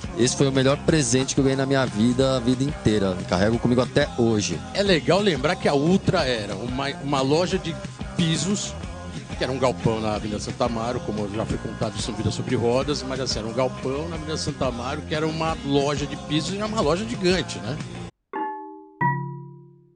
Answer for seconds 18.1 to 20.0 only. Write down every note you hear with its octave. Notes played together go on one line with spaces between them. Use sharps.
D#4 G4
C#3 F3 F4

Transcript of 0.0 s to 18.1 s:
esse foi o melhor presente que eu ganhei na minha vida, a vida inteira. Carrego comigo até hoje. É legal lembrar que a Ultra era uma, uma loja de pisos, que era um galpão na Avenida Santa Amaro, como já foi contado em Vida sobre Rodas, mas assim, era um galpão na Avenida Santa Amaro, que era uma loja de pisos e era uma loja gigante, né?